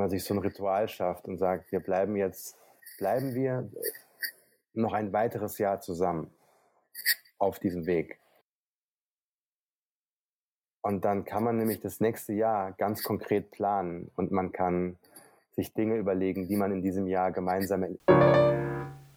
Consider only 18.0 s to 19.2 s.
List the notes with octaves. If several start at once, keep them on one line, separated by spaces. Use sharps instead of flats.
C#2 C#3 F3 A#3 D4 C#5
D5
C#5
D5